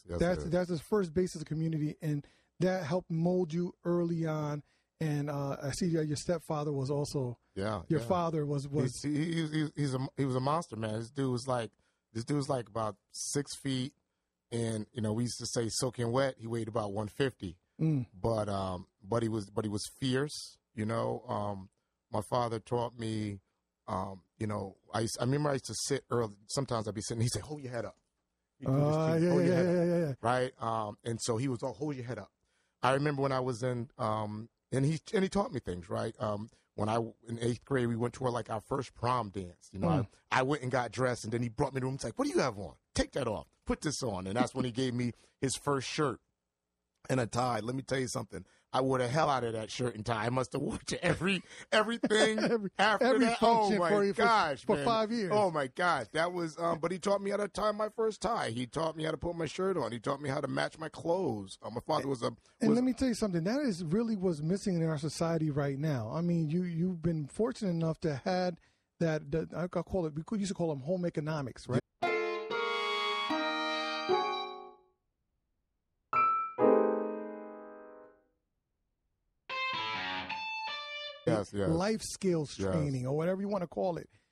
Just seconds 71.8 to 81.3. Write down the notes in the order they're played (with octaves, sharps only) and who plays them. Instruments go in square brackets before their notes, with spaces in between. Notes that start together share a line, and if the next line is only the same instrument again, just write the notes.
[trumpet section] G#3 [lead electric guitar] F4 [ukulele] A4 F5
[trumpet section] G#3 A#3 C#6 [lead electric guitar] G#4 [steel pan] A#4
[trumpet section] A#3 D#5 [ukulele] D#4 [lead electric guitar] G5
[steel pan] F#4 G#4
[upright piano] E6 D7
A3 C4 D#4 G4 G#4 B4
[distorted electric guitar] C5
E4 A4
F#2
A5
D5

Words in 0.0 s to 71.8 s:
Yes. that's that's the first basis of community and that helped mold you early on and uh, I see your stepfather was also yeah. your yeah. father was was He's, he, he's, a he was a monster, man. This dude was like this dude was like about six feet, and you know we used to say soaking wet. He weighed about one fifty, Mm. but um, but he was but he was fierce. You know, um, my father taught me. Um, you know, I used, I remember I used to sit early. Sometimes I'd be sitting. He'd say, "Hold your head up." He'd do this uh, yeah, yeah, yeah, yeah, right? Um, and so he was, oh, hold your head up. I remember when I was in, um, and he and he taught me things, right? Um, when I in eighth grade, we went to our like our first prom dance. You know, Mm. I, I went and got dressed, and then he brought me to the room. He's like, "What do you have on? Take that off. Put this on." And that's when he gave me his first shirt and a tie. Let me tell you something. I wore the hell out of that shirt and tie. I must have worn it to every everything Every- after every that. function oh my for- for- gosh, for man. five years. Oh my gosh, that was. Um, but he taught me how to tie my first tie. He taught me how to put my shirt on. He taught me how to match my clothes. Uh, my father was a. And let me tell you something. That is really what's missing in our society right now. I mean, you you've been fortunate enough to had that. that I call it. We used to call them home economics, right?